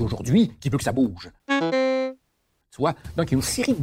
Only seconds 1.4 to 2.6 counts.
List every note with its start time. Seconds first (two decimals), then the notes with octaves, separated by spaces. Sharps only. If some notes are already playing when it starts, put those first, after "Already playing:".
1.50 C#4
1.61 E3
1.72 C4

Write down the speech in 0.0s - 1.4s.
d'aujourd'hui qui veut que ça bouge.